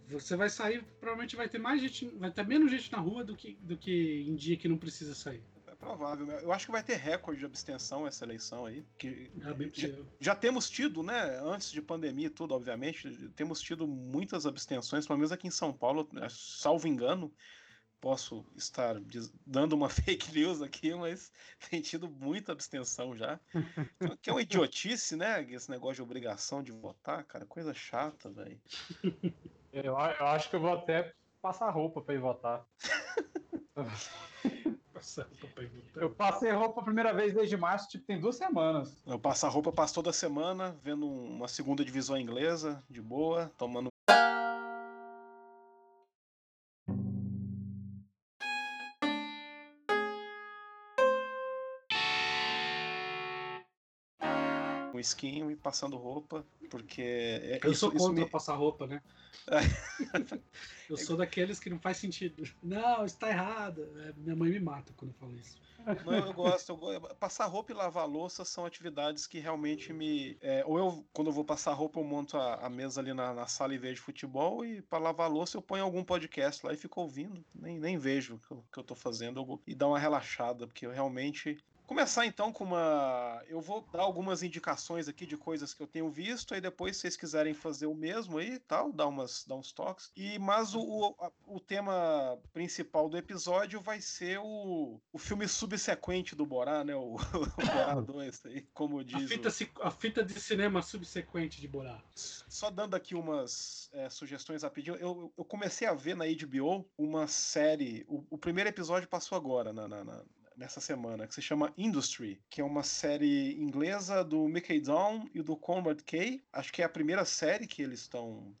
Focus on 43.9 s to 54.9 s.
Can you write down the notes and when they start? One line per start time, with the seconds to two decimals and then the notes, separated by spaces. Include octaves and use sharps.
44.08 A#3 G4 F5 F#5 G#5
46.88 G2 B2 F#3 G3
48.41 G#5
49.02 D4
49.89 G#4
50.98 C5
51.92 F#4 A4
54.21 D#2 C#4 D#4 F4 G5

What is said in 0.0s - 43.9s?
Você vai sair, provavelmente vai ter mais gente, vai ter menos gente na rua do que, do que em dia que não precisa sair. É provável. Eu acho que vai ter recorde de abstenção essa eleição aí. Que É possível. já temos tido, né? Antes de pandemia e tudo, obviamente, temos tido muitas abstenções, pelo menos aqui em São Paulo, salvo engano. Posso estar dando uma fake news aqui, mas tem tido muita abstenção já. Que é uma idiotice, né? Esse negócio de obrigação de votar, cara. Coisa chata, velho. Eu, eu acho que eu vou até passar roupa pra ir votar. Perguntando. Eu passei roupa a primeira vez desde março, tipo, tem duas semanas. Eu passo a roupa, passo toda semana, vendo uma segunda divisão inglesa, de boa, tomando